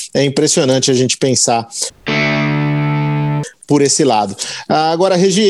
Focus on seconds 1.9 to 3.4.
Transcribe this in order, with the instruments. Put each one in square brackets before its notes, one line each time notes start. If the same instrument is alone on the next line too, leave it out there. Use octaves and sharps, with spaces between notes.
[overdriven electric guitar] D3 A3